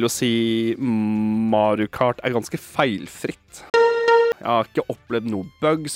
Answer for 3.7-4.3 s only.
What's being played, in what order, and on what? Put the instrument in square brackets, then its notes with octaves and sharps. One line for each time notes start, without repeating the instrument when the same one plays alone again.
[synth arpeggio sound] A#4
A#4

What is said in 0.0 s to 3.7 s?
jo si Mario Kart er ganske feilfritt.